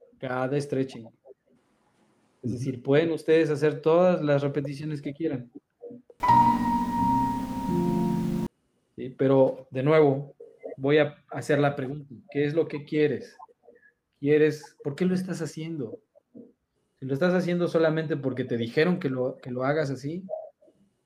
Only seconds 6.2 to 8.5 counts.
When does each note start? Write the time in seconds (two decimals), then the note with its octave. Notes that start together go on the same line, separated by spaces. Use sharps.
6.23 B5
6.28 B2 F#3 A#3 D4 A#5
6.98 B2 G3 C4
7.68 D3 F3 A3 C#4 F4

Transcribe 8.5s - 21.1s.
Pero, de nuevo, voy a hacer la pregunta. ¿Qué es lo que quieres? ¿Quieres? ¿Por qué lo estás haciendo? Si lo estás haciendo solamente porque te dijeron que lo, que lo hagas así,